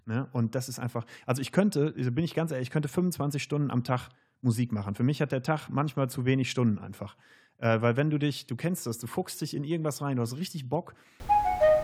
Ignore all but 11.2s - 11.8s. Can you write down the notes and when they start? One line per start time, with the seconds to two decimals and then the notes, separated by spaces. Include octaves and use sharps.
11.29 G#5
11.44 F#5
11.60 D#5